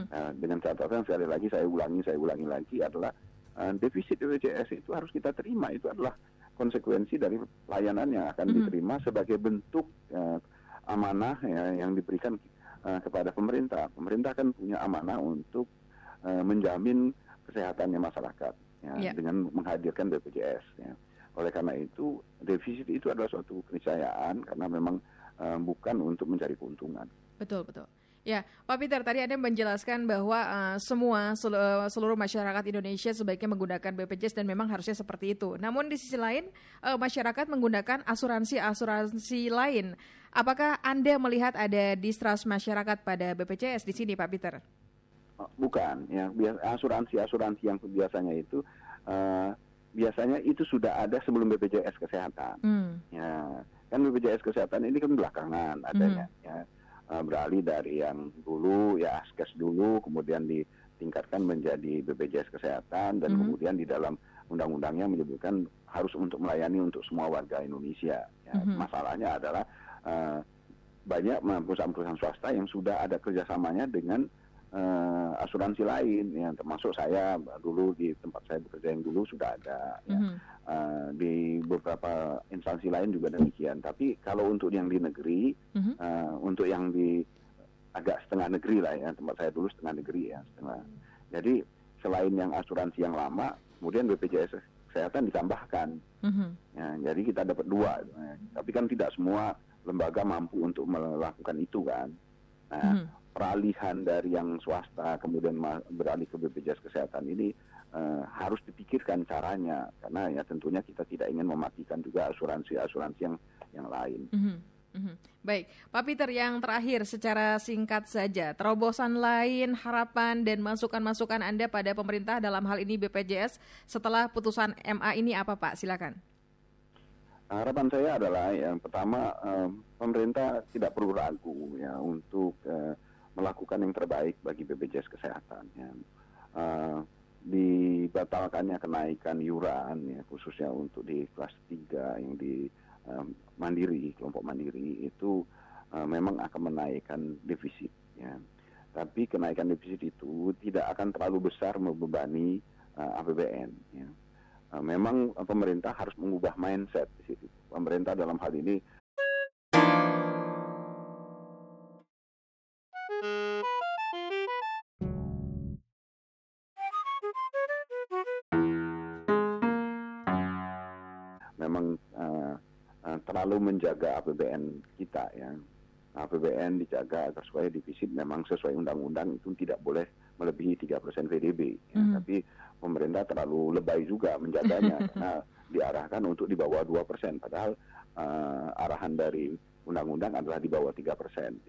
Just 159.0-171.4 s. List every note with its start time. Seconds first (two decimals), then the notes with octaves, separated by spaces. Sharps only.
159.18 C#5
159.73 E3 F3 A#3 D4 D#4
162.95 F#5
163.09 G#4
163.22 G#3
163.63 B4
163.81 F5
163.98 A5
164.13 F4
164.30 G4
164.47 B4
164.62 A5
165.01 D#1 C#2 F#3
166.78 G5
166.92 D#6
167.05 C#6
167.22 G#4
167.34 C6
167.53 C#5
167.68 D5
167.90 B4
168.11 F#4
168.25 B4
168.52 E2
169.28 G#3
169.62 A#3
170.27 F#2